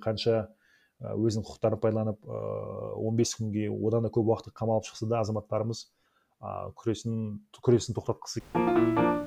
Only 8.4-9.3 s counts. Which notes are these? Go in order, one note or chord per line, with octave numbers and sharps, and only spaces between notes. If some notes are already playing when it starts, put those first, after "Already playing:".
F3 A#3
F4
A#2 E4
F3 A#3 D4